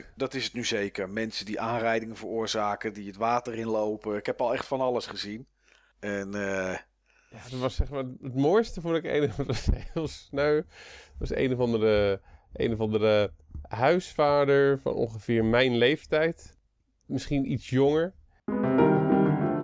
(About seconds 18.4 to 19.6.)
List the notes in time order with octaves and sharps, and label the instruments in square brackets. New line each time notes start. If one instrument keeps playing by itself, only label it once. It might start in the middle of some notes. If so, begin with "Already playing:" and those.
[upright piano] G#3 B3
C3
D#3 G3 A#4
C3
D#3 G3
D3
F3 A3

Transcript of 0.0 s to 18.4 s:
Nu, dat is het nu zeker. Mensen die aanrijdingen veroorzaken, die het water inlopen. Ik heb al echt van alles gezien. En eh, Ja, dat was zeg maar het mooiste vond ik een dat was heel sneu. Dat was een of andere, een of andere huisvader van ongeveer mijn leeftijd. Misschien iets jonger.